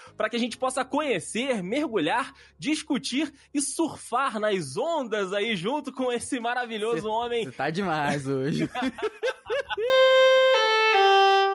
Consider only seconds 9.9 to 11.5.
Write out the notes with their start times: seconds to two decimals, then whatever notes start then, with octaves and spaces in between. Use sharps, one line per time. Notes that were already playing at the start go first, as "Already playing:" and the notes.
Already playing: C5
10.54 A4
10.94 G4